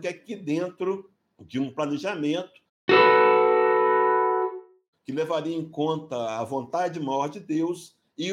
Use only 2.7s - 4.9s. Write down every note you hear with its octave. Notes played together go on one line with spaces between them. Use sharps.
F#4 A4 B4